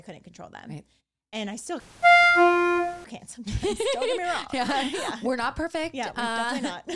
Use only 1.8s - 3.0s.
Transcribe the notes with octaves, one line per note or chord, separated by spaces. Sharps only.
F5
F4